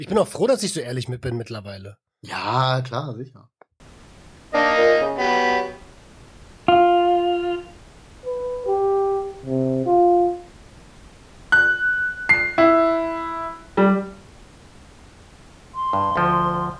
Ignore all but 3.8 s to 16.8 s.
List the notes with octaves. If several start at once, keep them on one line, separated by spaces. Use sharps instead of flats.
A#3 D4 D#4 D#5
A#2
C#3
F#3 B3 G4
F4
B4
G4
C3
F4
F#6
C7
E4
G3
C6
G2
D2 F3